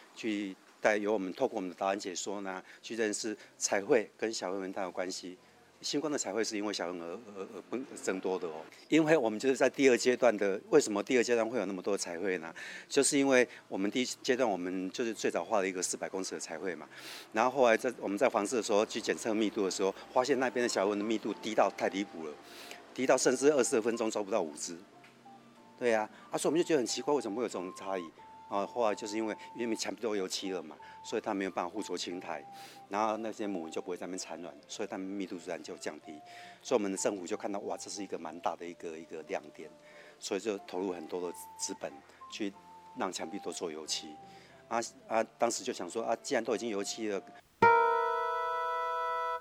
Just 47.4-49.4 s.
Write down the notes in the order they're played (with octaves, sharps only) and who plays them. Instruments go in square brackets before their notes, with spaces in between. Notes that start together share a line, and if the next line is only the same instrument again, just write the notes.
[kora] A#4 [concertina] B4 E5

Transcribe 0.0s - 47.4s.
去带由我们透过我们的导览解说呢，去认识彩绘跟小黑蚊它有关系。新冠的彩绘是因为小蚊而而而增增多的哦，因为我们就是在第二阶段的，为什么第二阶段会有那么多彩绘呢？就是因为我们第一阶段我们就是最早画了一个四百公尺的彩绘嘛，然后后来在我们在防治的时候去检测密度的时候，发现那边的小蚊的密度低到太离谱了，低到甚至二十分钟抓不到五只。对呀、啊，啊，所以我们就觉得很奇怪，为什么会有这种差异？啊，后来就是因为因为墙壁都油漆了嘛，所以它没有办法附着青苔，然后那些母蚊就不会在那边产卵，所以它们密度自然就降低。所以我们的政府就看到哇，这是一个蛮大的一个一个亮点，所以就投入很多的资本去让墙壁都做油漆。啊啊，当时就想说啊，既然都已经油漆了，